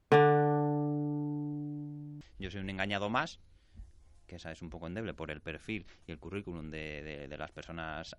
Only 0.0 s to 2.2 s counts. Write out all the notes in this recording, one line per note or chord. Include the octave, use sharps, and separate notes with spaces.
D3 D4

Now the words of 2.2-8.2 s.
yo soy un engañado más, que esa es un poco endeble por el perfil y el currículum de, de, las personas